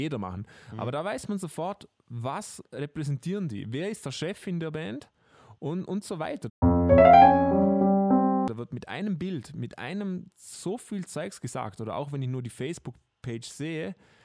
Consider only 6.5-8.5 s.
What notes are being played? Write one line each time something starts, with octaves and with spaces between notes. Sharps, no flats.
F2
F2 C#5
E5
F5
G5
C#4 G#5
G3
G3
C4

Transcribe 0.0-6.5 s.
jeder machen. Aber da weiß man sofort, was repräsentieren die? Wer ist der Chef in der Band? Und, und so weiter.